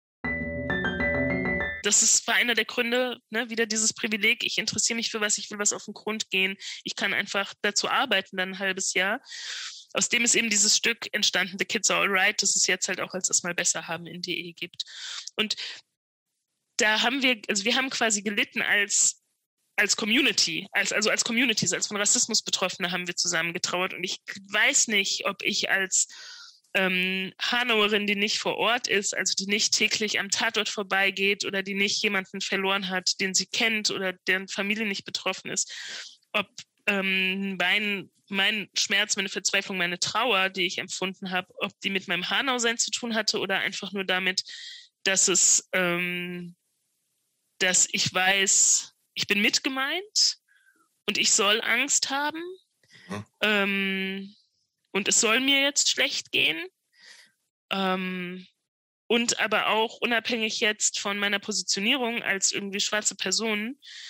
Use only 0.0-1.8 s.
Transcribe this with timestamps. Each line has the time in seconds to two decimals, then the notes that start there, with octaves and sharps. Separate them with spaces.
0.24 E2 B6
0.40 E2
0.55 C3
0.70 F#3 A6
0.85 E2 G6
0.99 E2 B6
1.14 C3 B6
1.30 F#3 C7
1.45 E2 B6
1.60 A6